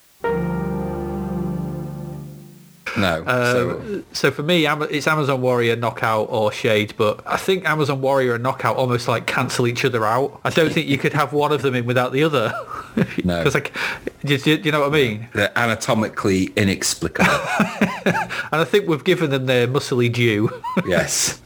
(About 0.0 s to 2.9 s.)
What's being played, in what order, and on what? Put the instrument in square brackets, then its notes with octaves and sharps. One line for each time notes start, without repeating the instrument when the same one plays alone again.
[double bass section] D2 F3 G3 [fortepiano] A#4